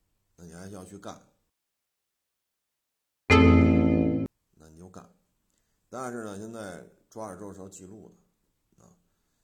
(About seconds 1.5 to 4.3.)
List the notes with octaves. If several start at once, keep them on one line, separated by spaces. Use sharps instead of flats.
A1 F2 A3 C4 G#4 A4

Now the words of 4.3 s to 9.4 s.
那你就干。但是呢，现在抓着之后是要记录的，啊，